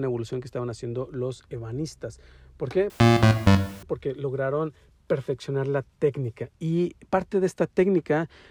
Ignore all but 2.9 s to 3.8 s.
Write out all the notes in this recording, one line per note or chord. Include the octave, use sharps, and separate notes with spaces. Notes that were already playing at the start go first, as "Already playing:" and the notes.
A#2
A2
G2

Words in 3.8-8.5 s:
Porque lograron perfeccionar la técnica y parte de esta técnica